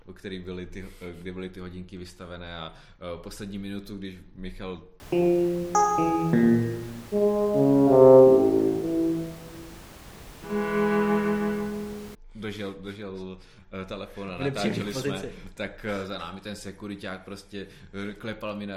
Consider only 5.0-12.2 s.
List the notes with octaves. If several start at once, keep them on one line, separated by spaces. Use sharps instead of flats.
F3
G#4
E3
A#2
G#3
C#3
C3
A1
E3
E3 G#3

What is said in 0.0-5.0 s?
který byly ty, kde byly ty hodinky vystavené a poslední minutu, když Michal